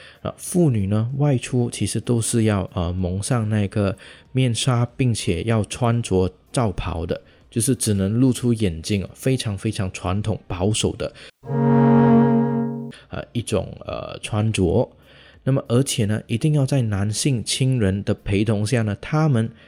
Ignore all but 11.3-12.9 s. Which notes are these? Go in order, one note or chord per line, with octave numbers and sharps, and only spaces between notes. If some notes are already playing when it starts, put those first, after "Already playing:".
C#3 A#3